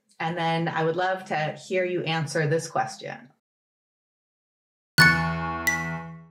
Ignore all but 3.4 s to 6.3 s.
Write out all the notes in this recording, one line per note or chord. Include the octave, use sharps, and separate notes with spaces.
E2 C#6 F#6 A6 C#7
B6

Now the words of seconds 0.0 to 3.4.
and then I would love to hear you answer this question.